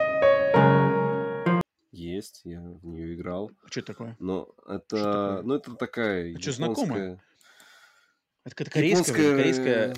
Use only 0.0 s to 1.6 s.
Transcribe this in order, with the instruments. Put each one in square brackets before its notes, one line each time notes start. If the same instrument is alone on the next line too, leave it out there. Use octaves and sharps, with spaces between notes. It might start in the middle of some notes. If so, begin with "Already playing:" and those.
Already playing: [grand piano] D#5
C#5
[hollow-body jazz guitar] F#2 C#3 G#3 [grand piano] A#4
[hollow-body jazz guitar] F3